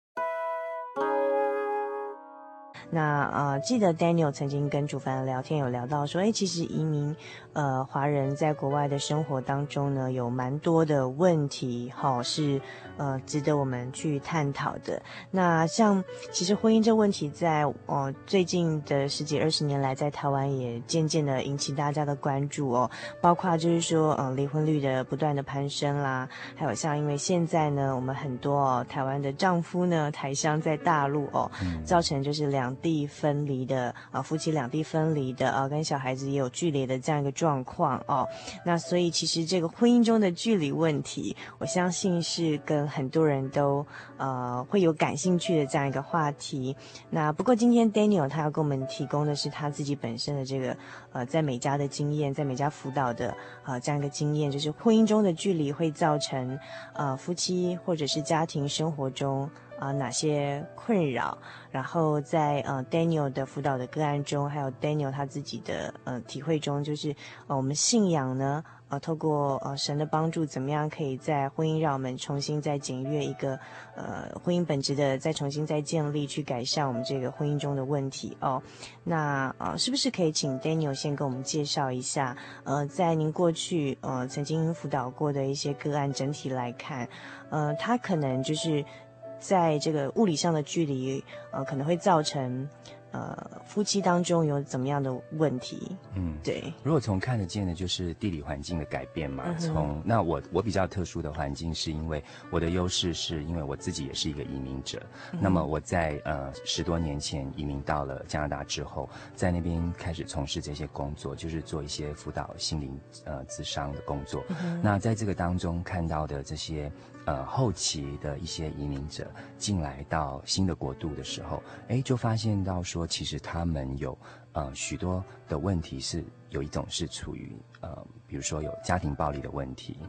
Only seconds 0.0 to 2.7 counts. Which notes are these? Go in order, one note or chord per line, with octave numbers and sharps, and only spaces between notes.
B4 E5
C#4 D#4 G#4